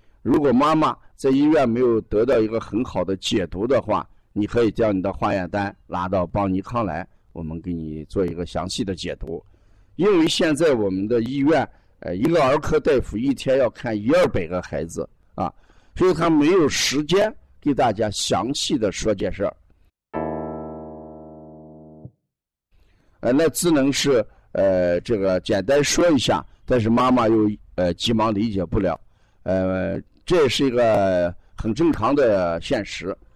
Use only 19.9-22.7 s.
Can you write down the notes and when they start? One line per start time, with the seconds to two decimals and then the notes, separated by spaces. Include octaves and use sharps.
20.14 D#2 E4 A4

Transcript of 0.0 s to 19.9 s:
如果妈妈在医院没有得到一个很好的解读的话，你可以将你的化验单拿到邦尼康来，我们给你做一个详细的解读。因为现在我们的医院，呃，一个儿科大夫一天要看一二百个孩子啊，所以他没有时间。给大家详细的说件事，